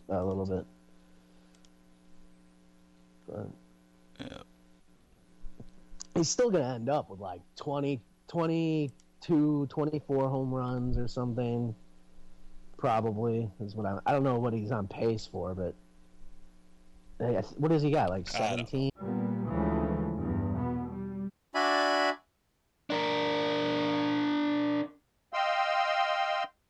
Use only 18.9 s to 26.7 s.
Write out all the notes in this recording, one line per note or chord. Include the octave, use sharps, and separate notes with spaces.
A#2 G3 A#3 B3
D2 C#3 E3 F3 G#3 A3
E2 G2
B2 B3
G3
D4 F#4 D5 E5 G#5 B5
D4 A#4
D#5 F5 G5 C6 E6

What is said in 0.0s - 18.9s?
a, little bit. But Yeah. he's still going to end up with like 20, 22, 24 home runs or something. Probably is what I. I don't know what he's on pace for, but Hey, I th- what does he got? Like I don't know, 17?